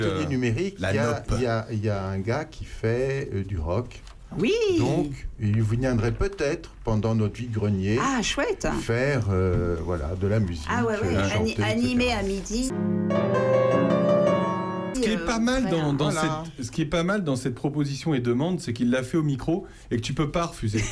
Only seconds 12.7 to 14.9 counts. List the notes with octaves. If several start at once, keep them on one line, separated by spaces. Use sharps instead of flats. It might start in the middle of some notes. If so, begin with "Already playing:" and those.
Already playing: G#2 F3 G#3
C#5
B2 G3 D5
C5
C#5
F#2 C#3 F3 G#3 C#5
D5
D5
A2 F#3 C#5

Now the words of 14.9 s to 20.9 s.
Ce qui est euh, pas mal dans, voilà. dans Voilà. cette, ce qui est pas mal dans cette proposition et demande, c'est qu'il l'a fait au micro et que tu peux pas refuser.